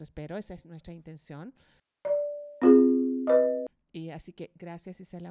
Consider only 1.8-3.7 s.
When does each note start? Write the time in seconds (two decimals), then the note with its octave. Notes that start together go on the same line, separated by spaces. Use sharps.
2.05 D5
2.62 C4 F4 G#4
3.27 B4 D#5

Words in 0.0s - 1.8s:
espero esa es nuestra intención.